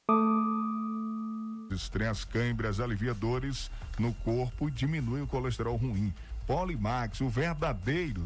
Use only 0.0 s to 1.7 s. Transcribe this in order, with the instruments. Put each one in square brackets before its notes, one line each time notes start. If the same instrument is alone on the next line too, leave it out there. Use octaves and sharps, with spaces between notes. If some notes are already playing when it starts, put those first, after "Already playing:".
[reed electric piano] A3 D6 D#6